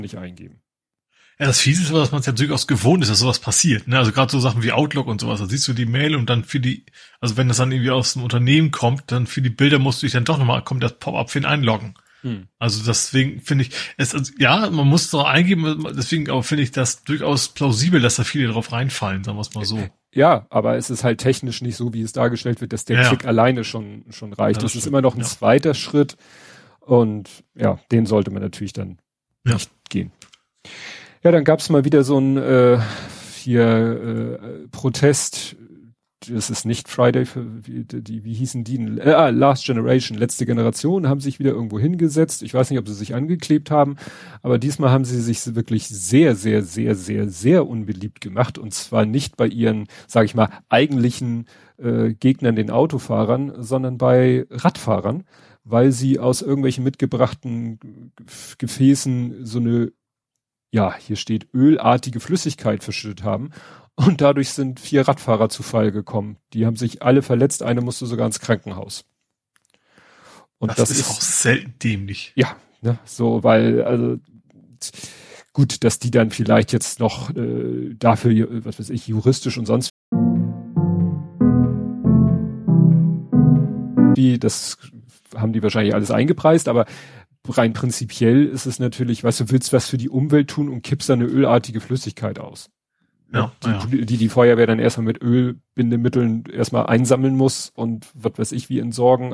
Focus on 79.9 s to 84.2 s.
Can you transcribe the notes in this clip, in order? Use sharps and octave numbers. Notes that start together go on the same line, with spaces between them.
A2 F3 A#3
G2 D3 F3
E2 B2 G#3 B3
E2 C3 F3 A3
C3 E3 G3
F2 C3 D#3 G#3 B3
B2 G3 B3 D4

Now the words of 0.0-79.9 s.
nicht eingeben. Ja, das Fiese ist aber, dass man es ja durchaus gewohnt ist, dass sowas passiert. Ne? Also gerade so Sachen wie Outlook und sowas, da siehst du die Mail und dann für die, also wenn das dann irgendwie aus dem Unternehmen kommt, dann für die Bilder musst du dich dann doch nochmal, kommt das Pop-up für ihn einloggen. Hm. Also deswegen finde ich, es, also, ja, man muss es doch eingeben, deswegen aber finde ich das durchaus plausibel, dass da viele drauf reinfallen, sagen wir es mal so. Ja, aber es ist halt technisch nicht so, wie es dargestellt wird, dass der ja. Klick alleine schon, schon reicht. Ja, das, das ist immer noch ein ja. zweiter Schritt und ja, den sollte man natürlich dann nicht gehen. Ja, dann gab's mal wieder so ein äh, hier äh, Protest. Das ist nicht Friday für wie, die, wie hießen die? Äh, Last Generation, letzte Generation, haben sich wieder irgendwo hingesetzt. Ich weiß nicht, ob sie sich angeklebt haben, aber diesmal haben sie sich wirklich sehr, sehr, sehr, sehr, sehr unbeliebt gemacht. Und zwar nicht bei ihren, sage ich mal, eigentlichen äh, Gegnern, den Autofahrern, sondern bei Radfahrern, weil sie aus irgendwelchen mitgebrachten Gefäßen so eine ja, hier steht ölartige Flüssigkeit verschüttet haben. Und dadurch sind vier Radfahrer zu Fall gekommen. Die haben sich alle verletzt, eine musste sogar ins Krankenhaus. Und das, das ist, auch selten dämlich. Ja, ne, so, weil, also gut, dass die dann vielleicht jetzt noch äh, dafür, was weiß ich, juristisch und sonst